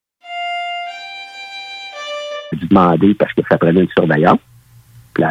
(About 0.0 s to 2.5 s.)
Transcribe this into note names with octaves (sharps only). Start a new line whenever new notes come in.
F5
G5
D5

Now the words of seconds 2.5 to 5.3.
a dû demander, parce que ça prenait une surveillance, puis elle